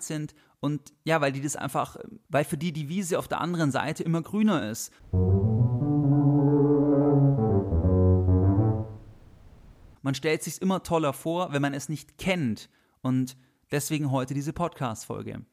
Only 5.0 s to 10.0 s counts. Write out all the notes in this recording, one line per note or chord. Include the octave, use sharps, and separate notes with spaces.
F#2
G2
A2
B2
D3
C#3
D3
C#3
D3
C#3
D3
C#3
D3
C#3
D3
C#3
D3
C#3
A2
G2
E2
F#2
F#2
G2
A2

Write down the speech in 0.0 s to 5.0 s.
sind und ja, weil die das einfach, weil für die die Wiese auf der anderen Seite immer grüner ist.